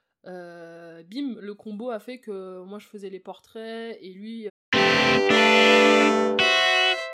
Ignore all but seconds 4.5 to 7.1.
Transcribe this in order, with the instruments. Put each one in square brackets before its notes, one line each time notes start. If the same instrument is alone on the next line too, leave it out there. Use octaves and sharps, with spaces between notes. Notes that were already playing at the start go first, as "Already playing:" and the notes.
[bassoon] G2 [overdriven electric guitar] A3 C4 [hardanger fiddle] G4
[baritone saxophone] A3 [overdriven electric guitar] D4 [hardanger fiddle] B4 F5
[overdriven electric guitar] F#4 [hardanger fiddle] C5 E5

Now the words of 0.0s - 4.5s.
euh, bim, le combo a fait que moi je faisais les portraits et lui